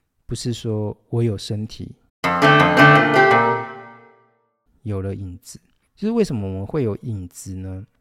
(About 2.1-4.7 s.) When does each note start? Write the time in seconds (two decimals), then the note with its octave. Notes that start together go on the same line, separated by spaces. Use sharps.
2.24 F2
2.42 D3 A3 C4
2.60 F2
2.77 D3 A3 C4
2.95 A#2
3.14 A3 C4 G4
3.31 A#2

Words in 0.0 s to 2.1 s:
不是说我有身体，